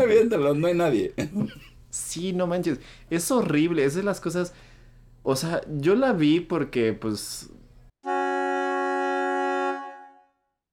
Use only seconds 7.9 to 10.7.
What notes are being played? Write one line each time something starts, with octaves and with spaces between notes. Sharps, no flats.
C#4 F#4